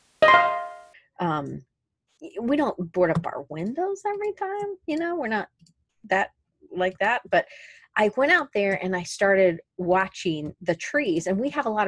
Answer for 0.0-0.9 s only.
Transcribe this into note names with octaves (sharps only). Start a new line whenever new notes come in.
D#5
C6
F5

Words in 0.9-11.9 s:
um we don't board up our windows every time you know we're not that like that but I went out there and I started watching the trees, and we have a lot